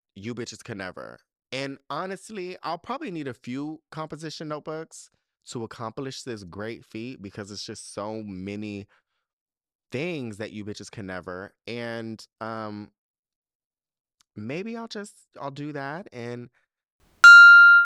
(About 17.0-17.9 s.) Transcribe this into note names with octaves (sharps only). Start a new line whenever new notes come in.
F6